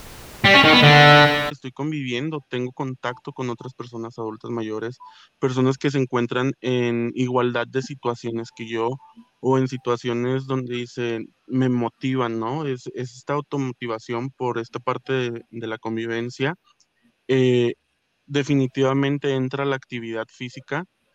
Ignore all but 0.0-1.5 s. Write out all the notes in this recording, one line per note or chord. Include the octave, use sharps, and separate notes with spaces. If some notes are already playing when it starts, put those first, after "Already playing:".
G3
C#4
D#3
B3
D3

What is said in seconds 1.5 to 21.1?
estoy conviviendo, tengo contacto con otras personas adultas mayores, personas que se encuentran en igualdad de situaciones que yo o en situaciones donde dicen, me motivan, ¿no? Es, esta automotivación por esta parte de, la convivencia. Eh, definitivamente entra la actividad física